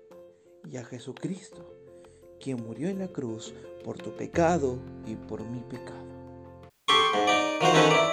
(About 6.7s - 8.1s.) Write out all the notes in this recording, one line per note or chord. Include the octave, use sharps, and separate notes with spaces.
G4 A4 C6 C#6
G#2
D#4 D5
D#3 F3 F#4 C5
D#3 C#4 D#4 A4 B4
E4 D5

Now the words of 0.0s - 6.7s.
Y a Jesucristo, quien murió en la cruz por tu pecado y por mi pecado.